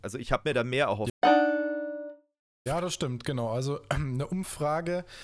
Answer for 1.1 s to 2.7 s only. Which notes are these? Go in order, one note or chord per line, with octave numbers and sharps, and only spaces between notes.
D4 D#4 F#5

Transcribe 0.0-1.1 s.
Also ich habe mir da mehr erhofft.